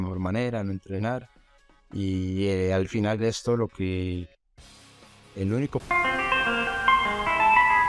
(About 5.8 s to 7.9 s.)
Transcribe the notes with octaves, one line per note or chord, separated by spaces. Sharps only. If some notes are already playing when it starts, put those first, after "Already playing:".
F4
C4
G4
C5
A#3
G5
C6
G#3
E4
A5
B5
G#4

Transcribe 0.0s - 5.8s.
mejor manera, no entrenar. Y eh, al final de esto lo que el único